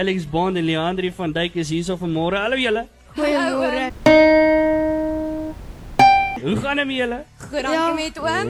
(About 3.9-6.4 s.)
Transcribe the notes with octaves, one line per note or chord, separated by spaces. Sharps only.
D#4
G5